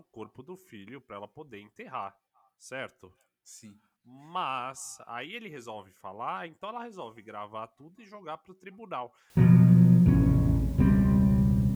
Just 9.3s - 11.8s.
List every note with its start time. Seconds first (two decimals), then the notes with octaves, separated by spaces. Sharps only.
9.37 B2 F3 F#3
10.06 A1 E2 C3 C#4
10.78 E1 C#2 G3 C4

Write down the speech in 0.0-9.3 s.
corpo do filho para ela poder enterrar, certo? Sim. Mas aí ele resolve falar, então ela resolve gravar tudo e jogar pro tribunal.